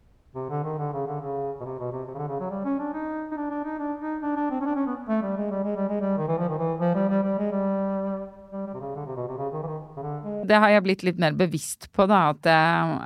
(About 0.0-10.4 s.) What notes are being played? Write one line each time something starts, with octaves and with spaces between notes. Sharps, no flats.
C3
D3
D#3
D3
C#3
D3
C#3
B2
C3
B2
C3
C3
C#3
D3
C#3
F#3
G3
C#4
D4
D#4
D#4
D4
D4
D#4
D4
D#4
D4
D4
C4
C#4
D4
C#4
B3
A3
G3
G#3
G3
G#3
G3
G#3
G3
D#3
E3
F3
D#3
E3
F3
G3
G3
G3
G#3
G3
G3
G3
C3
C#3
D3
C3
B2
C3
C#3
D#3
E3
D#3
C#3
D3
G#3